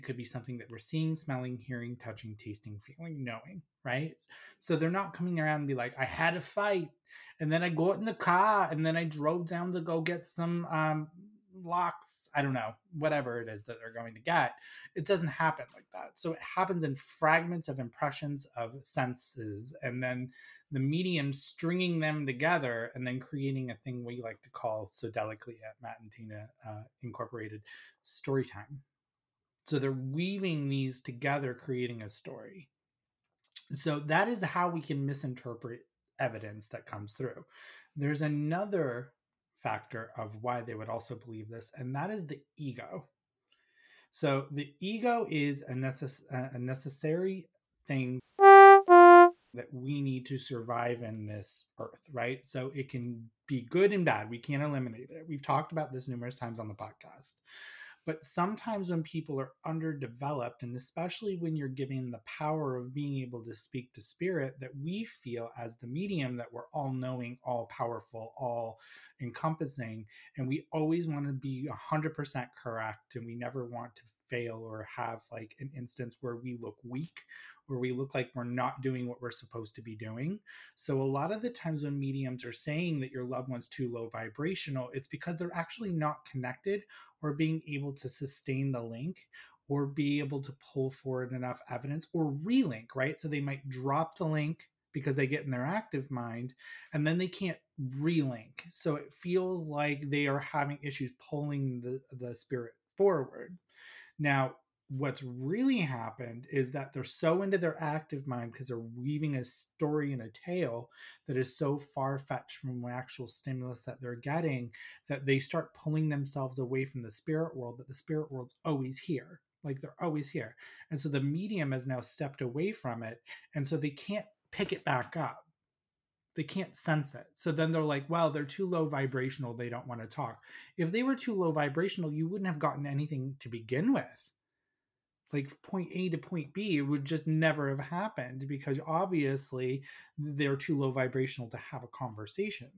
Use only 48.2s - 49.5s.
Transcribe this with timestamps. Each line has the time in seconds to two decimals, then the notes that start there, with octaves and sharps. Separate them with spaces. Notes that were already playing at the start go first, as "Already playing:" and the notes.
48.42 G4
48.90 F4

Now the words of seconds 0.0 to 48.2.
could be something that we're seeing, smelling, hearing, touching, tasting, feeling, knowing, right? So they're not coming around and be like, I had a fight, and then I go out in the car, and then I drove down to go get some um locks. I don't know, whatever it is that they're going to get. It doesn't happen like that. So it happens in fragments of impressions of senses, and then the medium stringing them together and then creating a thing we like to call so delicately at Matt and Dana uh, Incorporated story time. So they're weaving these together, creating a story. So that is how we can misinterpret evidence that comes through. There's another factor of why they would also believe this, and that is the ego. So the ego is a, necess- a necessary thing